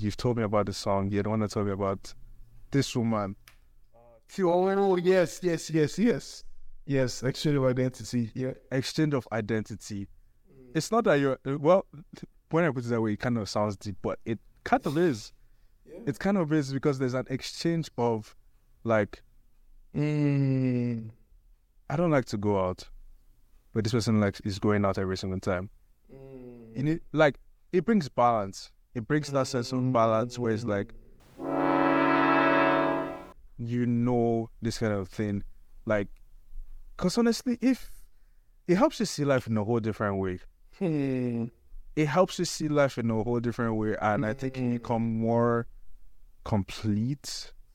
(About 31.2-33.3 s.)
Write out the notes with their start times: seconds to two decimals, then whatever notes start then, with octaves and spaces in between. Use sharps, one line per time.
31.40 F#2 D3 C#4 E4